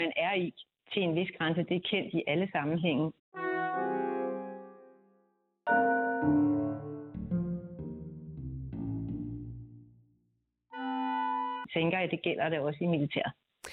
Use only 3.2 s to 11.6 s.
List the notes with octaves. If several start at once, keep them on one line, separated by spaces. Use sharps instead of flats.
E3 F#4
G3 C4 F4 G4 G#4
C4 A#4 D5 F5 A#5 F#6
A2 D3
D1
F3
D#2
C2
A1
A#1
C4 B4 A5 B5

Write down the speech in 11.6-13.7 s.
Tænker jeg, det gælder det også i militæret.